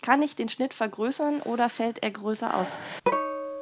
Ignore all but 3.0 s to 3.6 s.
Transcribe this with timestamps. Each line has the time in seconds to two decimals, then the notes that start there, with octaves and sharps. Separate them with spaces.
3.06 B4
3.12 D#4 C#5